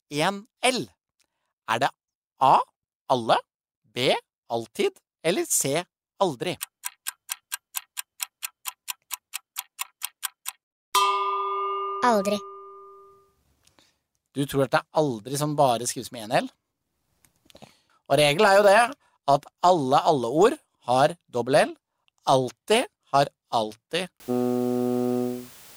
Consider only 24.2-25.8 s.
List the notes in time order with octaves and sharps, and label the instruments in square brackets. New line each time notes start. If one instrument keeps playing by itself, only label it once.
[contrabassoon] B2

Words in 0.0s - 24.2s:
én L? Er det A alle, B alltid eller C aldri? Aldri. Du tror at det er aldri som bare skrives med én L? Og regelen er jo det at alle alle-ord har dobbel L. Alltid har alltid